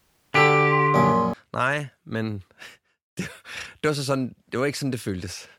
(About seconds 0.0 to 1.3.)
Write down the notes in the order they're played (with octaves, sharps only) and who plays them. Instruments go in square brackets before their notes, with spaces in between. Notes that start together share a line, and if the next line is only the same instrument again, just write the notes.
[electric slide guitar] D3 G4 [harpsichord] F#4 A4
[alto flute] C6
[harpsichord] A#1 F#2 G#4